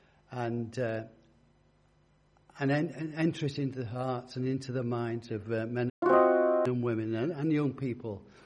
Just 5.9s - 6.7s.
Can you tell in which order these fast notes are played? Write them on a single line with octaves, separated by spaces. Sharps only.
F4 F#4 C4 D#5